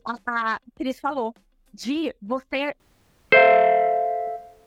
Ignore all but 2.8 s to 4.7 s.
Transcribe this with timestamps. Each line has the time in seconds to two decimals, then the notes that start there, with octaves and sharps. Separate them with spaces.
3.32 A4 C5 E5 F5